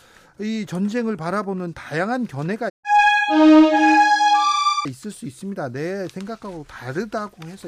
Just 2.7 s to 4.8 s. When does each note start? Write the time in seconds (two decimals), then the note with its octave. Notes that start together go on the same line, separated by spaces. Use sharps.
2.83 G#5
3.28 D#4
3.69 G#5
4.33 D6